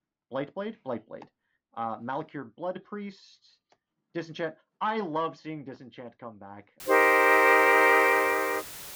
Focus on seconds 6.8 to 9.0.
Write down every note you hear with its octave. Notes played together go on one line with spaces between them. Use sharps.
D#4 G4 A#4 C5